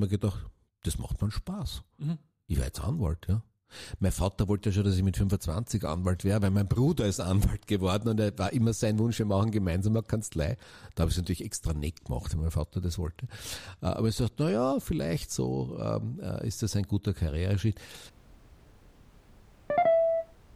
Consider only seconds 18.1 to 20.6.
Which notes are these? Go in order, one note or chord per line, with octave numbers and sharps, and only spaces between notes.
D5
F5
E5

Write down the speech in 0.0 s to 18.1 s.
mir gedacht, das macht man Spaß. Mhm. Ich war jetzt Anwalt, ja. Mein Vater wollte ja schon, dass ich mit 25 Anwalt wäre, weil mein Bruder ist Anwalt geworden und er war immer sein Wunsch, wir machen gemeinsam eine Kanzlei. Da habe ich es natürlich extra nett gemacht, weil mein Vater das wollte. Äh, aber ich sagte, na ja, vielleicht so ähm, äh, ist das ein guter Karriereschritt.